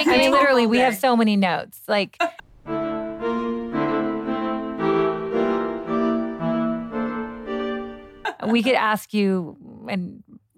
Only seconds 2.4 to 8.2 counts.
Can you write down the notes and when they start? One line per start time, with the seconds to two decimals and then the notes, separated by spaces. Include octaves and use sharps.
2.67 D3 A3 E4
3.20 A#3 F4 A#4
3.72 D3 A3 C4 E4
4.26 A3 C4 E4
4.78 E3 A3 E4 G4 A#4
5.32 E3 G3 A#3 F4 A#4
5.85 E3 A#3 E4 G4 D5
6.39 E3 A#3 E4
6.91 A#3 D4 A4 C5
7.45 A#3 D4 G4 D5